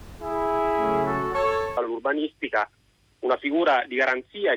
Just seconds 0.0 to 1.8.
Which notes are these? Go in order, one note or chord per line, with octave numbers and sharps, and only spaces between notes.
E4 G#4
C#3 F#3 A3 C#4
F#4 A4
A4 C#5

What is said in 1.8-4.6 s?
all'urbanistica una figura di garanzia